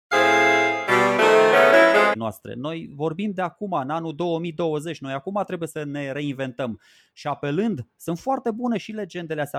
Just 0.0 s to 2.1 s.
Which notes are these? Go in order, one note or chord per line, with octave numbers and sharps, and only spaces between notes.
A2 C4 G#4 E5 F5
B2 G3
D#3 F3 A3
C#3 A3 B3 C#4
F#3 C#4 E4
F2 G#3